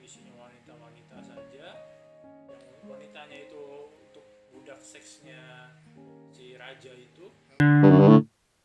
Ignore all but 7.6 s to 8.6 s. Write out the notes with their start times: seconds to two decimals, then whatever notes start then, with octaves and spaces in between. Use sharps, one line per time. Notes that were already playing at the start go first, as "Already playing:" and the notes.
Already playing: D3
7.83 G2
7.91 F#2
8.00 G2
8.08 A2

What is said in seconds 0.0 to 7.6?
isinya wanita-wanita saja. Yang wanitanya itu untuk budak seksnya si raja itu. Hmm,